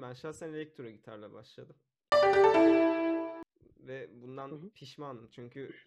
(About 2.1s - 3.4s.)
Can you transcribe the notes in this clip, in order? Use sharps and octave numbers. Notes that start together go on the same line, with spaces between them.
D5
G4
G4
A4
E4